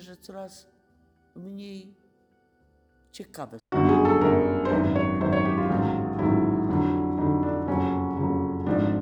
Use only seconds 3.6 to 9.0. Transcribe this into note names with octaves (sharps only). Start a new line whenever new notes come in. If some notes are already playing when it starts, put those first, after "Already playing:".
G1 F#2 D3 F#4
G#4
A4
G1 F#2 D3 A#4
C5
G#1 F#2 D#3 B4
C#5
G#1 F#2 D#3 C5
C#5
G4
F4
A1 G#2 D#3 F#3
A1 G#2 D#3 F#3 E4
F2 D3 F#3
F2 D3 F#3 D#4
D4
F#1 F2 C#3 F#3 C#4
F#1 F2 C#3 F#3
G#1 G#2 F3 D4